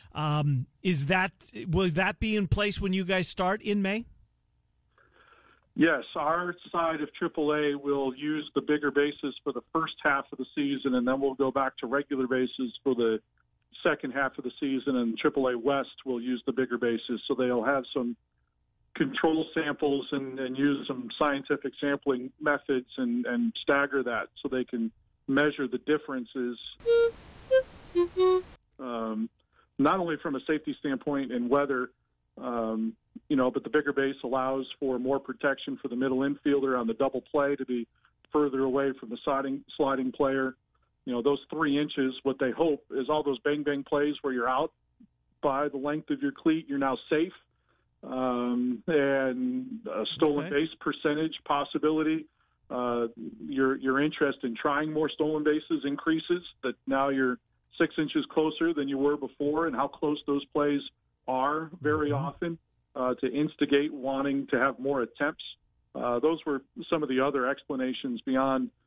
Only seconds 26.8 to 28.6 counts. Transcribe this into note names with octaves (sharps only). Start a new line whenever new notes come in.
A#4
C5
F4
F#4